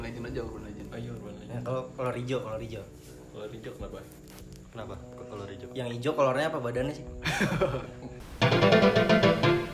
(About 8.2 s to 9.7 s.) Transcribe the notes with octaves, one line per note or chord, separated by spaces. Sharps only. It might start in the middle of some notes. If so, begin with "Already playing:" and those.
C3 E3
D3 F3
E3 G3
F3 A3
G3 B3
F3 A3
F3 A3
E3 G3
D3 F3